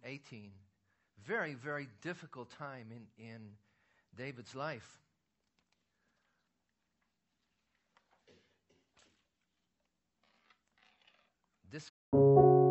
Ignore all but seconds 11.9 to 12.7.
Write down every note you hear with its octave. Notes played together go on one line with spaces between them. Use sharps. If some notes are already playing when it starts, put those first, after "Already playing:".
C#3
F#4